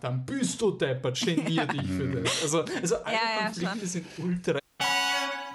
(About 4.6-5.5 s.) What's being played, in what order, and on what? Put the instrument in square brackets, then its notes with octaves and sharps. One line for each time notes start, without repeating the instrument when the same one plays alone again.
[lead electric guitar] C#4 [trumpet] F#5 [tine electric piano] G#5 B5